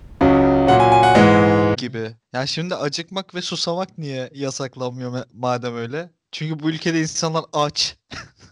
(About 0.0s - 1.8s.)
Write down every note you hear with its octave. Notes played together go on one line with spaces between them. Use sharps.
C#2 C#3 F#3
A#2 F#3 F#5
G#5
G#5
F#5
G#2 E3 G#3